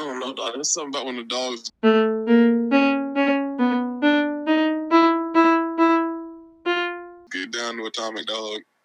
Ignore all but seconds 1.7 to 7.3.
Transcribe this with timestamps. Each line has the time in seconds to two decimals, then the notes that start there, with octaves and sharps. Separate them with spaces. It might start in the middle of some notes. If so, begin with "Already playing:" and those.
1.83 A3
2.28 A#3
2.71 C#4
3.16 C#4
3.59 B3
4.02 D4
4.47 D#4
4.91 E4
5.35 E4
5.78 E4
6.66 F4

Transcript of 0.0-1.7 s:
don't know, dog. There's something about when the dogs